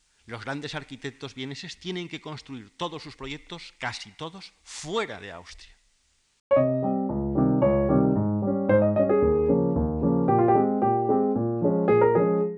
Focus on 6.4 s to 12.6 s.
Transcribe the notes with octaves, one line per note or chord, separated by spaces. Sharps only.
C#5
C3 D#5
G3 C4
C#2
C3 D#3 G3
C#2 C#5
C3 D#3 G3
G#2
G3 C#4
G#2 C5
D#5
G3 C#4 D#5
G#4
D#2
C#3 F3 A#3 C#4
D#2
C#3 F3 A#3 C#4
A#2 G4
F4
G4
G#3 C4
A#2 G4
G#3 C4
A#2
F3 G#3 C#4
A#2 G#4
A#4
F3 G#3 C#4 G#4